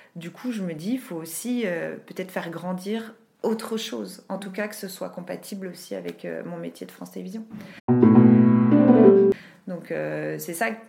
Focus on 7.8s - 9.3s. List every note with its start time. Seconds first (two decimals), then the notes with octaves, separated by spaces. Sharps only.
7.88 B2
8.02 A2
8.15 B2
8.71 D4
8.79 C4
8.88 B3
8.95 A3
9.04 G3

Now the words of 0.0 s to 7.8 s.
du coup, je me dis, il faut aussi euh, peut-être faire grandir autre chose. En tout cas, que ce soit compatible aussi avec euh, mon métier de France Télévisions.